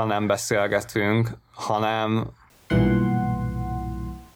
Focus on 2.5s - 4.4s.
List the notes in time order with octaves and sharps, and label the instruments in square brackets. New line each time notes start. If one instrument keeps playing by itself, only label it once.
[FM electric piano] B1 G2 A#2 E3 F#5 C6